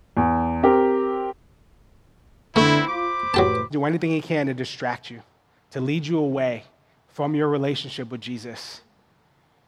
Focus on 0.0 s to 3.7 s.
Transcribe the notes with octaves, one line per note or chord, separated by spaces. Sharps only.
E2
C4 G4 A#4
D3 A3 B3 C4 E4
F4 C5 B5 D6
A2 F#3 G4 B4 A5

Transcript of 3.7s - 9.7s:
do anything he can to distract you, to lead you away from your relationship with Jesus,